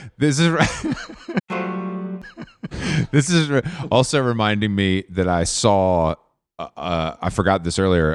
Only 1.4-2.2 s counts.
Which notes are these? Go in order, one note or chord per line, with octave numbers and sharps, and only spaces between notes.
F#3 G3 A3 F4 F#4 C5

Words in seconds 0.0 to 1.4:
this is